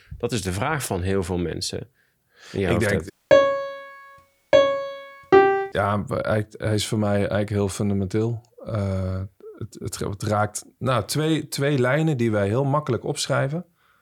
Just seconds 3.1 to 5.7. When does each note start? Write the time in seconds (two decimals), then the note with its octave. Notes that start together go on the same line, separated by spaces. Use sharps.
3.31 C#5
4.53 C#5
5.32 G4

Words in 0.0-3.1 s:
Dat is de vraag van heel veel mensen. Ik denk, hebt.